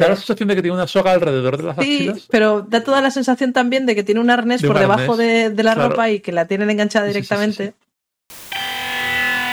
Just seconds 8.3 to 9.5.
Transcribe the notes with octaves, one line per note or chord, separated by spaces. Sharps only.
B3 G5